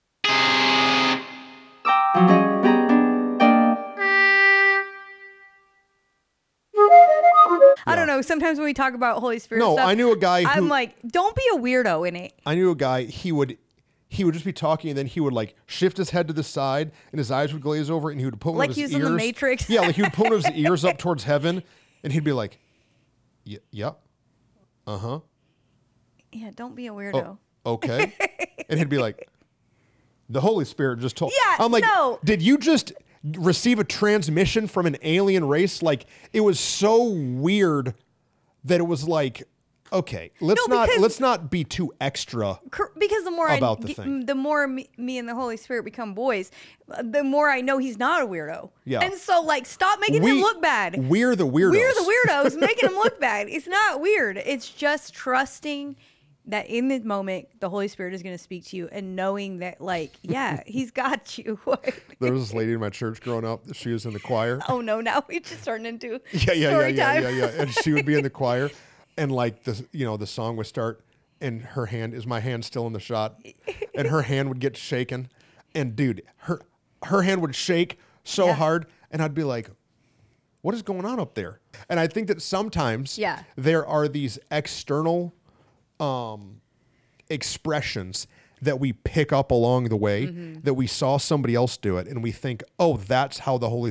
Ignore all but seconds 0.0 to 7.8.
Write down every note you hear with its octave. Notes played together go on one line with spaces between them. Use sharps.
C3 G#4
G5 A#5 D6 E6
F3 F#3
G3 C#4 G#4 D#5
B3 G4 G#4 A#5
B3 D4
A#3 D4 D5 D#5 G5
G4
G#4
F5
D#5
F5
D#6
F4
C#5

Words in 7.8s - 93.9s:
I don't know. Sometimes when we talk about Holy Spirit, No, stuff, I knew a guy I'm like, don't be a weirdo in it. I knew a guy, he would he would just be talking and then he would like shift his head to the side and his eyes would glaze over and he would put one Like of he his was in ears. The Matrix. yeah, like he would put one of his ears up towards heaven and he'd be like, "Yeah, yep. Uh-huh. Yeah, don't be a weirdo. Oh, okay. and he'd be like, the Holy Spirit just told. Yeah, I'm like, no. did you just receive a transmission from an alien race? Like, it was so weird that it was like, okay, let's No, not because- let's not be too extra. Because the more About I the thing. the more me, me and the Holy Spirit become boys, the more I know he's not a weirdo. Yeah. And so, like, stop making him look bad. We're the weirdos. We're the weirdos making him look bad. It's not weird. It's just trusting that in the moment the Holy Spirit is going to speak to you and knowing that, like, yeah, he's got you. There was this lady in my church growing up. She was in the choir. oh no, now we just turned into yeah, yeah, yeah, yeah, yeah, yeah. And she would be in the choir, and like the you know the song would start. and her hand is my hand still in the shot, and her hand would get shaken, and dude, her her hand would shake so Yeah. hard, and I'd be like, "What is going on up there?" And I think that sometimes Yeah. there are these external um, expressions that we pick up along the way Mm-hmm. that we saw somebody else do it, and we think, "Oh, that's how the Holy